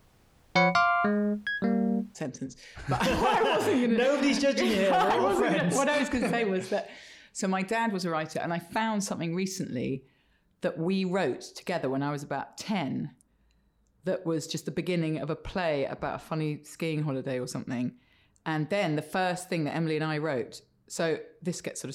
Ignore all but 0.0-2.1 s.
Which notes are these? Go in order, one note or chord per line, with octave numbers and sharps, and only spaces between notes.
F3 C#5 F#5 B5 C#7
F5 C6 D6 F6
G#3
G#6
G3 A#3